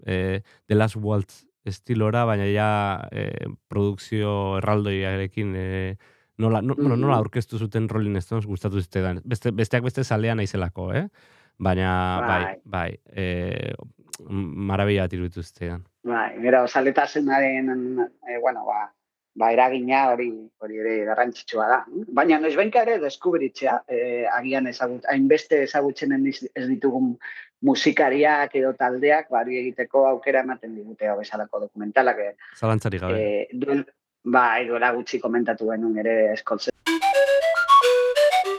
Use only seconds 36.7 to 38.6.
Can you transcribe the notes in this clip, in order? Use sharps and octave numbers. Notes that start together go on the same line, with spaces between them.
E4
G5
C#5
C#5
E5
F6
C#6
B4
D5
F#5
G4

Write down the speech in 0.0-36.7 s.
E, The Last Waltz estilora, baina ja e, produkzio erraldoiarekin e, nola, no, bueno, nola Mhm. aurkeztu zuten Rolling Stones gustatu zitzaidan. Beste, besteak beste zalea naizelako, eh? Baina, bai, Bai. e, marabila bat iruditu zitzaidan. Bai, gero saletasunaren, e, bueno, ba, ba eragina hori hori ere garrantzitsua da. Baina noizbenka ere deskubritzea, e, agian ezagut, hainbeste ezagutzen ez ditugun musikariak edo taldeak, bari egiteko aukera ematen digute hau bezalako dokumentalak. E, Zalantzarik gabe. e, duel, bai, duela gutxi komentatu genuen ere